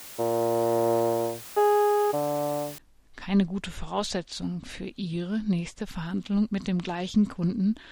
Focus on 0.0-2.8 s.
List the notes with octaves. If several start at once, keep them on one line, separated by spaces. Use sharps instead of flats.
A#2
G#4
D3